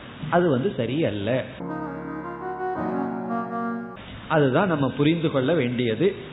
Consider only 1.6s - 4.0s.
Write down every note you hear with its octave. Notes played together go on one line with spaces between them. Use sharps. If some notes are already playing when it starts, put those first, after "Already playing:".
Already playing: C#2 C#3 F3 A#3
D#4
D#4
C#4
D#4
F4
F#4
F#4
C2 A#2 F#3 D#4
C#4
A#3
A#3